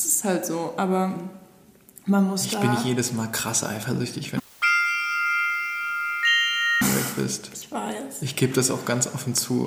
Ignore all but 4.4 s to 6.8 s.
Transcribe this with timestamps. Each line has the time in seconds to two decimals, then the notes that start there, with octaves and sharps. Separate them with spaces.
4.62 D#6 F6 C7 D7 E7
6.23 A#6 F7 G7